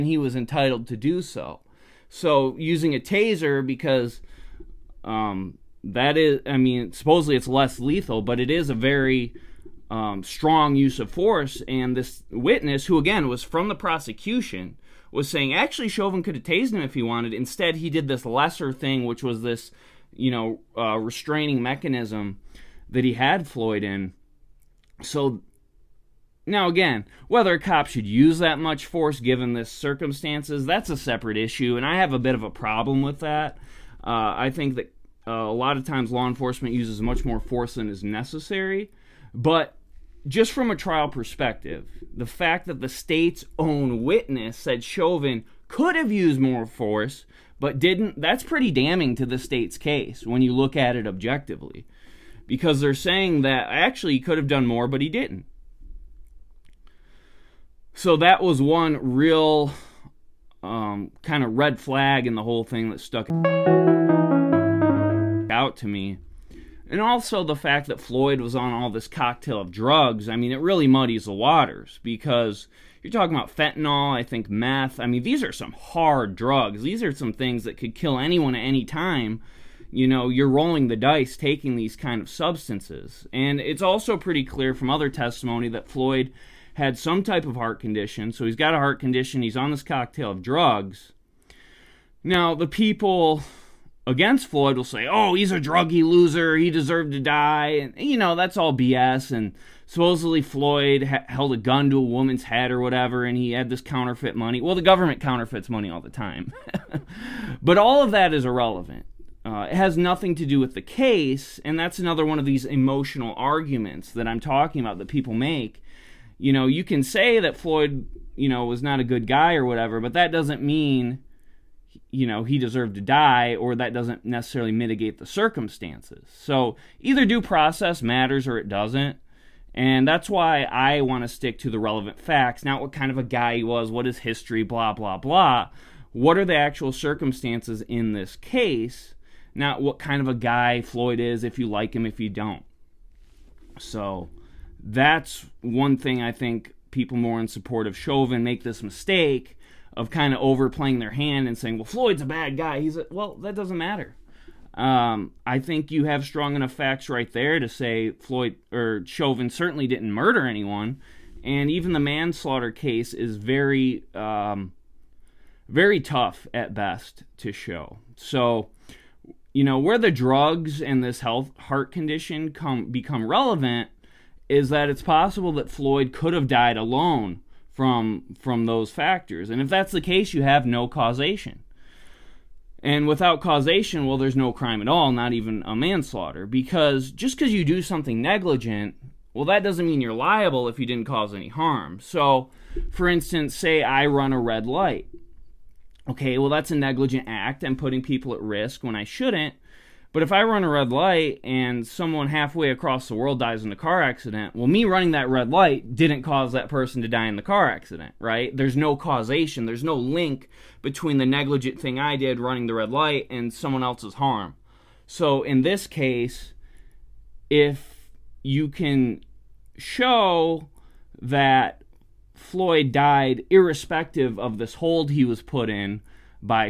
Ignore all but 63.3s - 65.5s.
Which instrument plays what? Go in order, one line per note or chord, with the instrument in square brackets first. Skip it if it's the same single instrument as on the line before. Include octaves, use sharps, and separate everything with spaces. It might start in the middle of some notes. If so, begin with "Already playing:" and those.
Already playing: [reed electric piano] E3
C#5
E3 F#4
E4
E3 D#4
C#4
G#2 E4
D#4
C#4
G#2 D#4
E4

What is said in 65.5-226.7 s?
out to me. And also the fact that Floyd was on all this cocktail of drugs, I mean, it really muddies the waters because you're talking about fentanyl, I think meth. I mean, these are some hard drugs. These are some things that could kill anyone at any time. You know, you're rolling the dice taking these kind of substances. And it's also pretty clear from other testimony that Floyd had some type of heart condition. So he's got a heart condition, he's on this cocktail of drugs. Now, the people against Floyd will say, "Oh, he's a druggy loser. He deserved to die," and you know that's all BS. And supposedly Floyd ha- held a gun to a woman's head or whatever, and he had this counterfeit money. Well, the government counterfeits money all the time, but all of that is irrelevant. Uh, it has nothing to do with the case, and that's another one of these emotional arguments that I'm talking about that people make. You know, you can say that Floyd, you know, was not a good guy or whatever, but that doesn't mean you know, he deserved to die, or that doesn't necessarily mitigate the circumstances. So either due process matters or it doesn't. And that's why I want to stick to the relevant facts, not what kind of a guy he was, what his history, blah, blah, blah. What are the actual circumstances in this case, not what kind of a guy Floyd is, if you like him, if you don't. So that's one thing I think people more in support of Chauvin make this mistake of kind of overplaying their hand and saying, well, Floyd's a bad guy. He's a, well, that doesn't matter. Um, I think you have strong enough facts right there to say Floyd or Chauvin certainly didn't murder anyone, and even the manslaughter case is very, um, very tough at best to show. So, you know, where the drugs and this health heart condition come become relevant is that it's possible that Floyd could have died alone from from those factors. And if that's the case, you have no causation. And without causation, well, there's no crime at all, not even a manslaughter. Because just because you do something negligent, well, that doesn't mean you're liable if you didn't cause any harm. So, for instance, say I run a red light. Okay, well, that's a negligent act. I'm putting people at risk when I shouldn't. But if I run a red light and someone halfway across the world dies in a car accident, well, me running that red light didn't cause that person to die in the car accident, right? There's no causation, there's no link between the negligent thing I did running the red light and someone else's harm. So in this case, if you can show that Floyd died irrespective of this hold he was put in, by